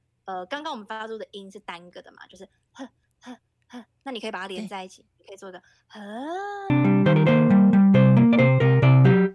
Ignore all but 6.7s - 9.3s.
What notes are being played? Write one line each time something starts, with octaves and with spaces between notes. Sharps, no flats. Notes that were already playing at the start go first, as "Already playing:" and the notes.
Already playing: C3 D4
G3
D#3 C5
A#4
A#3 C5
G3
G3
C3 C5
A#3
D5
C3 C5
C3 A#4
C3 D5
F#3 G4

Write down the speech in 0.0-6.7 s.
呃，刚刚我们发出的音是单个的嘛，就是呵呵呵，那你可以把它连在一起，你可以做一个呵，